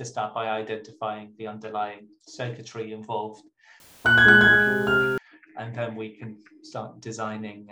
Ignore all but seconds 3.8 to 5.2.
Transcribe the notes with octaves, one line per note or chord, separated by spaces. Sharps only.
A#2 F#6
G#6
G#3 F#6
G#6
G#3
F#6
C3
C3 F6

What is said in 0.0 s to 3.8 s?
to start by identifying the underlying circuitry involved,